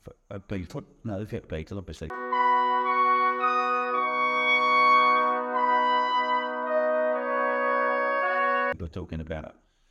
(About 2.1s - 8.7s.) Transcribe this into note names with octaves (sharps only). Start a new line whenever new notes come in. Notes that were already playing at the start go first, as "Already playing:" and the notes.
Already playing: B3 F#4
B5
C#6
D#6
B3 D#4 F#4 C#6
B5
B3 D#4 F#4
D#5
C#5
B3 F#4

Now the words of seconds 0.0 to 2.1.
beetle. No, fit beetle, obviously.